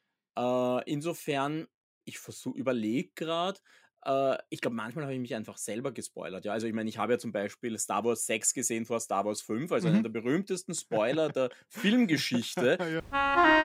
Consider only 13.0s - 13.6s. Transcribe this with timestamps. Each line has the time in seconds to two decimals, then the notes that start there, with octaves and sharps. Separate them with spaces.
13.13 C#4
13.36 F4
13.44 D#4